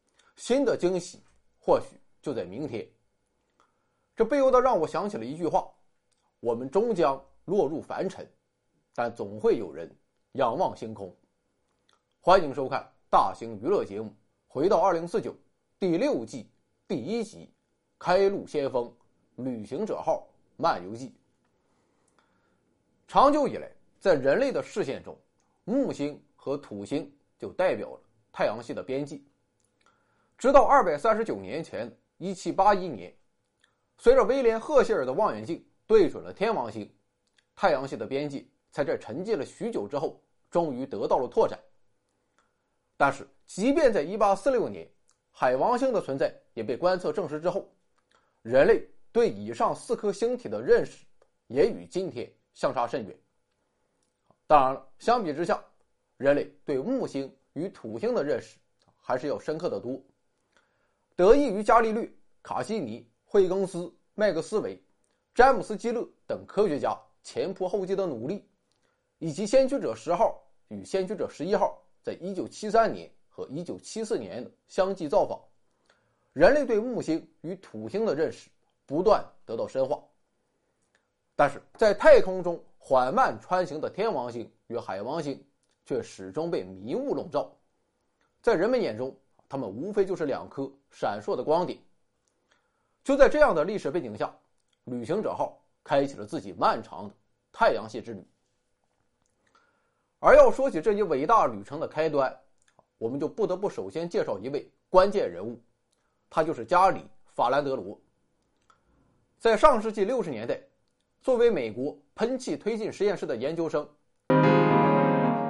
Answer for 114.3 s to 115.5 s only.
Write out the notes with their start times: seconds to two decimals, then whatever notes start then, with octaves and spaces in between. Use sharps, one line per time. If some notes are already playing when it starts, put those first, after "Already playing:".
Already playing: D#3 G3 C4 G4 C5
114.43 F3 G#3
114.70 G3 A#3
114.83 A#3 C#4
114.97 C4 D#4
115.23 A#3 C#4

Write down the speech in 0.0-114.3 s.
新的惊喜或许就在明天。这不由得让我想起了一句话：我们终将。落入凡尘，但总会有人仰望星空。欢迎收看大型娱乐节目《回到二零四九》第六季第一集《开路先锋：旅行者号漫游记》。长久以来，在人类的视线中，木星和土星就代表了太阳系的边际。直到二百三十九年前一七八一年，随着威廉·赫歇尔的望远镜对准了天王星。太阳系的边际在这沉寂了许久之后，终于得到了拓展。但是，即便在1846年，海王星的存在也被观测证实之后，人类对以上四颗星体的认识也与今天相差甚远。当然了，相比之下，人类对木星与土星的认识还是要深刻的多。得益于伽利略、卡西尼、惠更斯、麦克斯韦、詹姆斯·基勒等科学家。前仆后继的努力，以及先驱者十号与先驱者十一号在一九七三年和一九七四年的相继造访，人类对木星与土星的认识不断得到深化。但是在太空中缓慢穿行的天王星与海王星，却始终被迷雾笼罩，在人们眼中，它们无非就是两颗闪烁的光点。就在这样的历史背景下，旅行者号。开启了自己漫长的太阳系之旅。而要说起这一伟大旅程的开端，我们就不得不首先介绍一位关键人物，他就是加里·法兰德罗。在上世纪六十年代，作为美国喷气推进实验室的研究生，